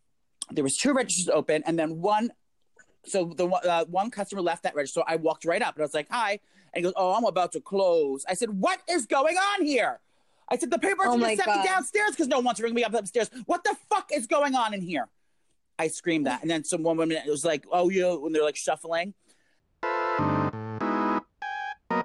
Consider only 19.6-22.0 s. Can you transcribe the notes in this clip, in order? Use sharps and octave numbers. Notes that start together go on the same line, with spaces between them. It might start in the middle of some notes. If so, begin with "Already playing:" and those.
F4 A4 B4 C5 E5
G2 D3 A3 C4 D#4
A2
G#3 B3 D#4 E4 F#4
G5 G#5
F#3 A#3 B3 A#4 D#5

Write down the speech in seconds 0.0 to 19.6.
There was two registers open, and then one so the one- uh, one customer left that register. I walked right up and I was like, "Hi," and he goes, "Oh, I'm about to close." I said, "What is going on here?" I said, "The paper's Oh to set me downstairs because no one wants to ring me up upstairs. What the fuck is going on in here?" I screamed that, and then some one woman was like, "Oh, you," when they're like shuffling.